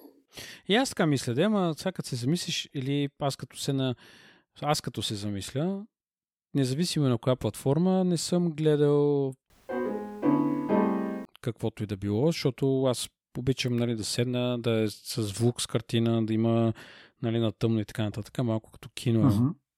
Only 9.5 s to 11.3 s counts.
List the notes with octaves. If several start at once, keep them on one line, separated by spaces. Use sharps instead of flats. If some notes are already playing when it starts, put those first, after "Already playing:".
B3 F#4 C5
G#3
D3 B3 C#4 E4
G3 A3 C4 E4 G#4 D#5